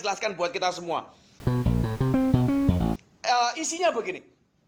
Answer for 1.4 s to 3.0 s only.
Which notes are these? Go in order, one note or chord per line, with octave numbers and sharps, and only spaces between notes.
B2
A#1
A2
C3
C4
B2
C#4
F2
A1